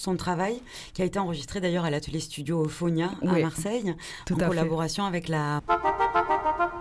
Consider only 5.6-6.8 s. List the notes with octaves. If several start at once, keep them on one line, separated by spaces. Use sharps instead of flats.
F4 A4
D#4 G4
G4 A#4
F4 A4
D#4 G4
D#4
F4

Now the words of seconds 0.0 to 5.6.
son travail, qui a été enregistré d'ailleurs à l'atelier studio Phonia à Marseille, en collaboration avec la